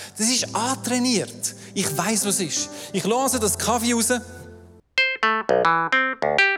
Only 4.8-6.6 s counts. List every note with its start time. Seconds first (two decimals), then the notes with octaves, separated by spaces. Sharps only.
4.98 C5
5.23 A3
5.49 B1
5.65 E3
5.92 C4
6.22 D2
6.38 G4